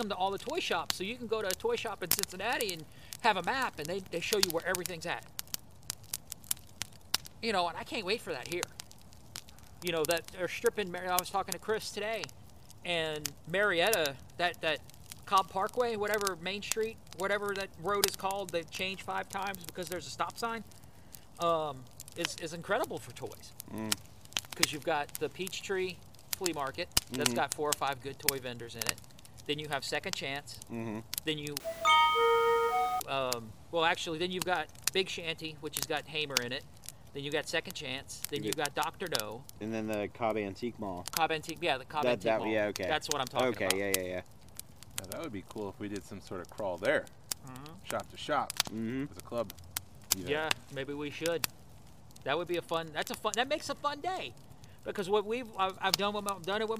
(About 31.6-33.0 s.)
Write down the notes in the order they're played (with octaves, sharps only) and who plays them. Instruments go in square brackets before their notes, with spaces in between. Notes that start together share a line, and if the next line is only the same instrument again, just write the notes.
[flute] E5
[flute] A#5 [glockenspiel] D#6 C#7 G7
[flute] A#4
F#5